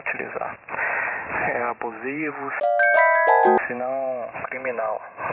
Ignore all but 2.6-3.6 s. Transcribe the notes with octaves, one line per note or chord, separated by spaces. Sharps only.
D5 F5
G6 C#7
D#5 E5 B5 B6
G#6
A#4 C5 D#5 F#5 G#5 A5
A3 F#4 G5